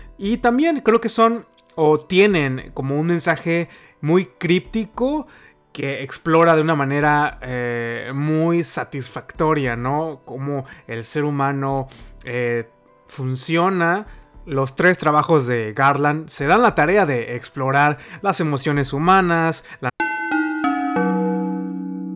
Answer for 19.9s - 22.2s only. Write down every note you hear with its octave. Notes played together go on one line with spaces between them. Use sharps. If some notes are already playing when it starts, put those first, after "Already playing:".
E4
D#4
C#4
F#3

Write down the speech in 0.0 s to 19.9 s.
y también creo que son o tienen como un mensaje muy críptico que explora de una manera eh, muy satisfactoria, ¿no? Cómo el ser humano eh, funciona. Los tres trabajos de Garland se dan la tarea de explorar las emociones humanas, la